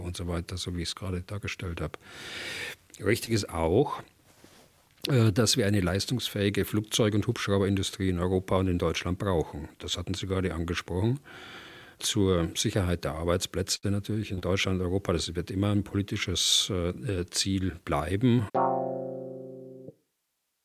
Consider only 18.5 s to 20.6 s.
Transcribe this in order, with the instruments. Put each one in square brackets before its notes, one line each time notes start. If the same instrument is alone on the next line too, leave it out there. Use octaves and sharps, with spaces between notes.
[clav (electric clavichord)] C3 F#3 F4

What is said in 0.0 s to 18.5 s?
und so weiter, so wie ich es gerade dargestellt habe. Richtig ist auch, dass wir eine leistungsfähige Flugzeug- und Hubschrauberindustrie in Europa und in Deutschland brauchen. Das hatten Sie gerade angesprochen zur Sicherheit der Arbeitsplätze natürlich in Deutschland, Europa. Das wird immer ein politisches äh, Ziel bleiben.